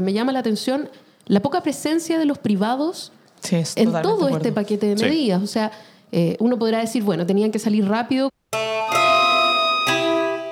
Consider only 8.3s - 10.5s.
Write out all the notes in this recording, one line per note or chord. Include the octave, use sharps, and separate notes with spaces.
A3
F4 E5 D#6
E4 G4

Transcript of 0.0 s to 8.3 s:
me llama la atención la poca presencia de los privados Sí, en todo este paquete de Sí. medidas. O sea, eh, uno podrá decir, bueno, tenían que salir rápido